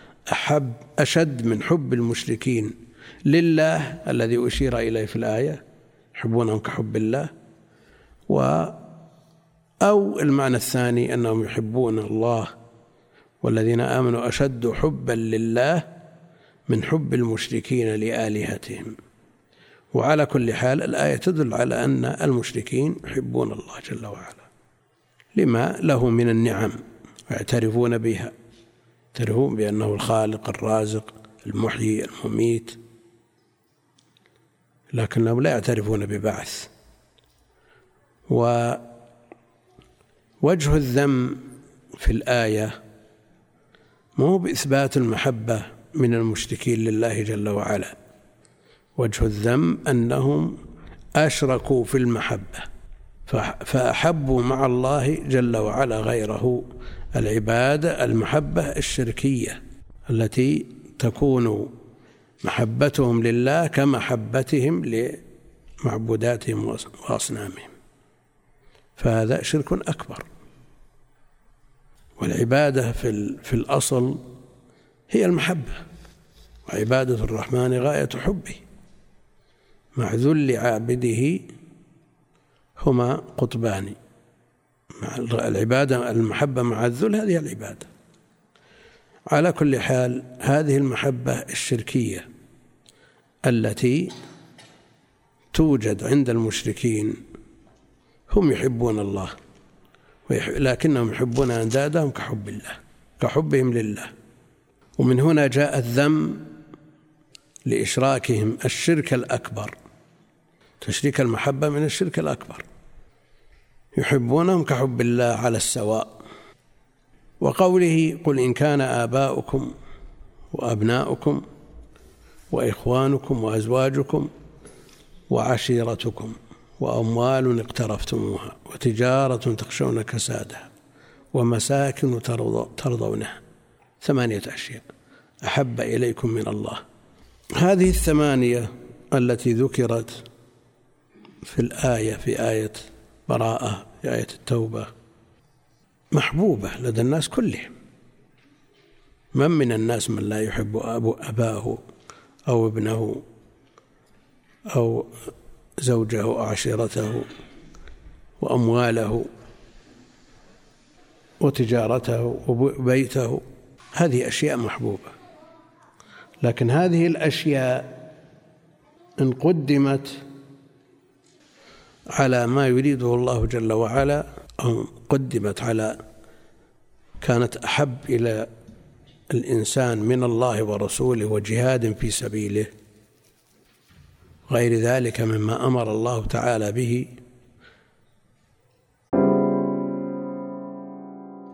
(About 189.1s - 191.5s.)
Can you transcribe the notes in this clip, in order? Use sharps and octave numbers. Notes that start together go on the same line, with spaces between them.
C#3 G3 B3 E4 F4 C5